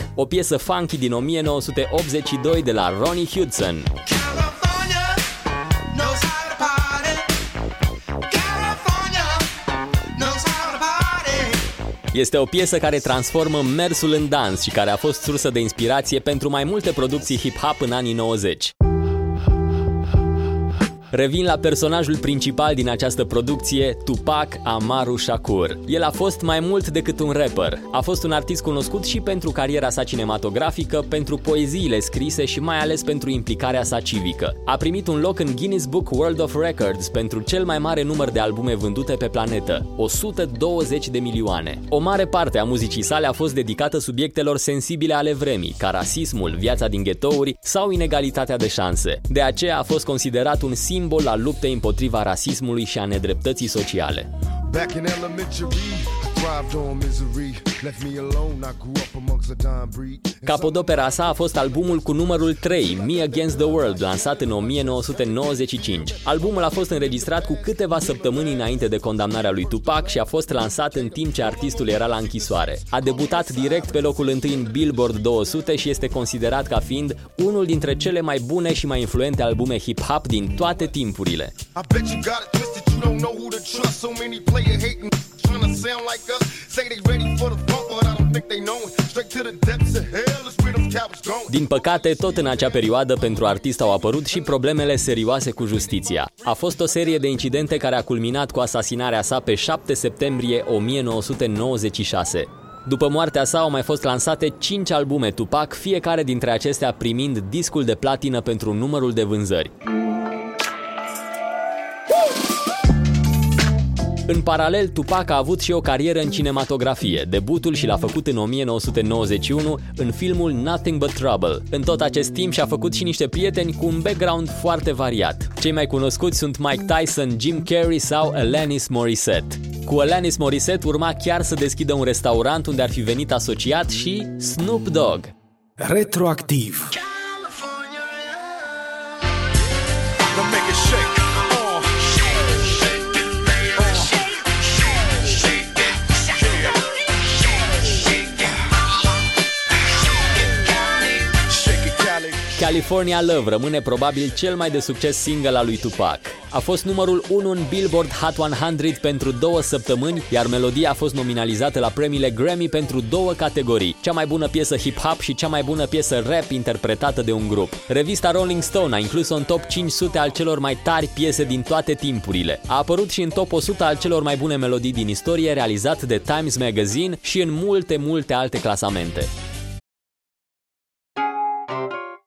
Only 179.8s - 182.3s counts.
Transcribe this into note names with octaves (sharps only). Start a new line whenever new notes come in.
C#4 G#4 F#5 G#5
C3 G3 C4 G4 C5 E5
F4 C#5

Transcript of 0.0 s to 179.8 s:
o piesă funky din 1982 de la Ronnie Hudson. Este o piesă care transformă mersul în dans și care a fost sursă de inspirație pentru mai multe producții hip-hop în anii 90. Revin la personajul principal din această producție, Tupac Amaru Shakur. El a fost mai mult decât un rapper. A fost un artist cunoscut și pentru cariera sa cinematografică, pentru poeziile scrise și mai ales pentru implicarea sa civică. A primit un loc în Guinness Book World of Records pentru cel mai mare număr de albume vândute pe planetă, 120 de milioane. O mare parte a muzicii sale a fost dedicată subiectelor sensibile ale vremii, ca rasismul, viața din ghetouri sau inegalitatea de șanse. De aceea a fost considerat un sim simbol al luptei împotriva rasismului și a nedreptății sociale. Back in elementary, thrived on misery. Capodopera sa a fost albumul cu numărul 3, Me Against the World, lansat în 1995. Albumul a fost înregistrat cu câteva săptămâni înainte de condamnarea lui Tupac și a fost lansat în timp ce artistul era la închisoare. A debutat direct pe locul întâi în Billboard 200 și este considerat ca fiind unul dintre cele mai bune și mai influente albume hip-hop din toate timpurile. I bet you got it twisted, you don't know who to trust, so many player hating trying to sound like us. Say they ready for the funk, but I don't think they know it. Straight to the depths of hell is where them cowards going. Din păcate, tot în acea perioadă pentru artist au apărut și problemele serioase cu justiția. A fost o serie de incidente care a culminat cu asasinarea sa pe 7 septembrie 1996. După moartea sa au mai fost lansate 5 albume Tupac, fiecare dintre acestea primind discul de platină pentru numărul de vânzări. În paralel, Tupac a avut și o carieră în cinematografie. Debutul și l-a făcut în 1991 în filmul Nothing But Trouble. În tot acest timp și-a făcut și niște prieteni cu un background foarte variat. Cei mai cunoscuți sunt Mike Tyson, Jim Carrey sau Alanis Morissette. Cu Alanis Morissette urma chiar să deschidă un restaurant unde ar fi venit asociat și Snoop Dogg. Retroactiv. California Love rămâne probabil cel mai de succes single al lui Tupac. A fost numărul 1 în Billboard Hot 100 pentru două săptămâni, iar melodia a fost nominalizată la premiile Grammy pentru două categorii, cea mai bună piesă hip-hop și cea mai bună piesă rap interpretată de un grup. Revista Rolling Stone a inclus-o în top 500 al celor mai tari piese din toate timpurile. A apărut și în top 100 al celor mai bune melodii din istorie realizat de Times Magazine și în multe, multe alte clasamente.